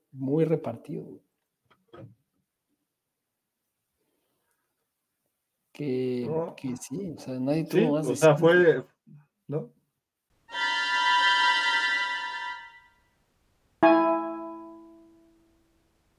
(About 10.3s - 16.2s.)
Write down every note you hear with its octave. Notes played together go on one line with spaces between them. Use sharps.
A#5 B5 F6 G6 A6 B6
E4 G#5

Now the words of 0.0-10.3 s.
muy repartido. Que, No. que sí, o sea, nadie Sí, tuvo más o sea, cinco. fue. ¿No?